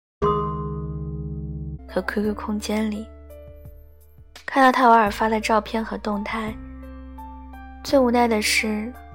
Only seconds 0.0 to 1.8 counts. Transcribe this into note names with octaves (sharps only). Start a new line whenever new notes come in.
C#2 D#3 G#3 G#4 C6 D#6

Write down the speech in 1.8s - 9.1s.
和 QQ 空间里，看到他偶尔发的照片和动态。最无奈的是，